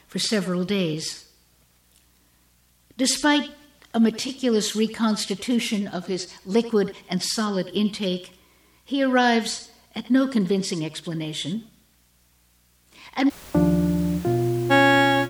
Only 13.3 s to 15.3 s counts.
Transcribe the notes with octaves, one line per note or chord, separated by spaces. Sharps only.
D#2 F3 D4
B2 F4
C#4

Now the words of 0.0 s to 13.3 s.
for several days. Despite a meticulous reconstitution of his liquid and solid intake, he arrives at no convincing explanation. And